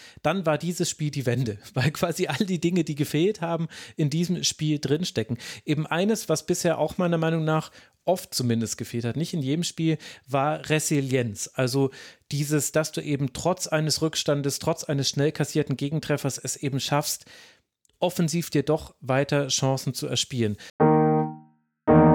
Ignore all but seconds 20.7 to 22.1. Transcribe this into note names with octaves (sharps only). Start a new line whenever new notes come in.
D#3 A#3 D#4
E2 D#3 A#3 D#4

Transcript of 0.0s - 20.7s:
dann war dieses Spiel die Wende, weil quasi all die Dinge, die gefehlt haben, in diesem Spiel drinstecken. Eben eines, was bisher auch meiner Meinung nach oft zumindest gefehlt hat, nicht in jedem Spiel, war Resilienz. Also dieses, dass du eben trotz eines Rückstandes, trotz eines schnell kassierten Gegentreffers es eben schaffst, offensiv dir doch weiter Chancen zu erspielen.